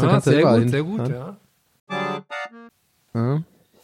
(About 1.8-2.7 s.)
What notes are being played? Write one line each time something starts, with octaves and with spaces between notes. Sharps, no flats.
D3 F#3 G3 G#4 A5 D6
D5 F5 F#5 A5 A#5 D#6
A#3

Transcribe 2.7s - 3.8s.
Ja.